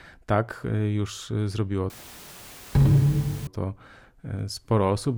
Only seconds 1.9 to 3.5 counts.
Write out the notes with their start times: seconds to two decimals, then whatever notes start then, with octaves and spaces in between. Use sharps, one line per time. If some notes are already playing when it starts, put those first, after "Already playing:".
2.75 C#3
2.80 B3
2.85 G#2
2.90 D3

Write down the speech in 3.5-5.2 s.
to E, sporo osób.